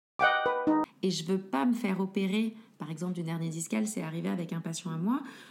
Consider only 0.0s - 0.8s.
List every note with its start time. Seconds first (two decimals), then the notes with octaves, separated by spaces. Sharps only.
0.19 D#5 F#5 G5 D6
0.46 B4
0.67 D#4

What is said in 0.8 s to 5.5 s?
et je veux pas me faire opérer, par exemple d'une hernie discale, c'est arrivé avec un patient à moi